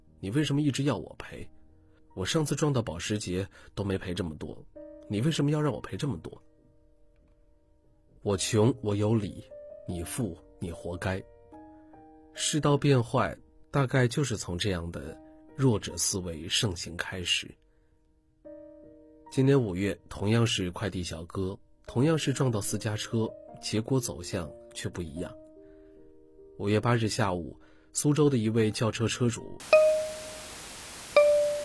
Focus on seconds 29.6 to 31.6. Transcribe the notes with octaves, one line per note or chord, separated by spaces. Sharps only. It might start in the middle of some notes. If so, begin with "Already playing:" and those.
D#5
D5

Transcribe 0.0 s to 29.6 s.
你为什么一直要我赔？我上次撞到保时捷都没赔这么多，你为什么要让我赔这么多？我穷我有理，你富你活该。世道变坏，大概就是从这样的弱者思维盛行开始。”今年五月，同样是快递小哥，同样是撞到私家车，结果走向却不一样。五月八日下午，苏州的一位轿车车主